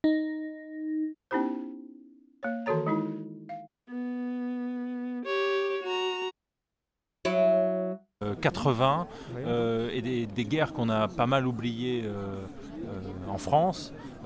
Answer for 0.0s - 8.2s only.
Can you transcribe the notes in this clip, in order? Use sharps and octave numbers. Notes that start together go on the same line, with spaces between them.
D#4
B3 C#4 D#4 E4 G4 C5
A#3 C#5
D#3 E3 F#4 A4 C#5 A#5
G#3 D#4 E4
F5
B3
G4 C#5
F#4 A#5
F#3 E4